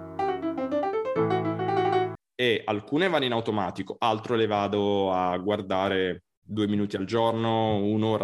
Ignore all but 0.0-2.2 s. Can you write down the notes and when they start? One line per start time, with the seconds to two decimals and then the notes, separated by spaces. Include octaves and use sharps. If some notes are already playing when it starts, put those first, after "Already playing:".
Already playing: F#2 E3
0.19 G4
0.28 F#4
0.42 E4
0.58 C4
0.71 D4
0.83 G4
0.93 A4
1.05 C5
1.16 A2 E3 A4
1.30 F#4
1.45 E4
1.59 F#4
1.68 G4
1.77 F#4
1.85 G4
1.92 F#4